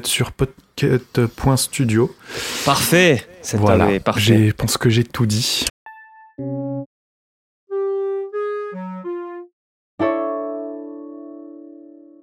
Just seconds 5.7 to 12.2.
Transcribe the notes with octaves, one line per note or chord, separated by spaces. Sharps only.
A5
C3 C#4
G4
G#4
F#3
F4
D4 E4 A4 C#5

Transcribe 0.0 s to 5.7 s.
sur podcut.studio. Parfait. C'est Voilà, je pense que j'ai tout dit.